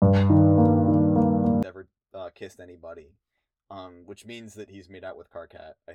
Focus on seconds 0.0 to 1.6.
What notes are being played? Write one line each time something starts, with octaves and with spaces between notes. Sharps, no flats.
G2
D#3
A#3
D#3
A#3
A#3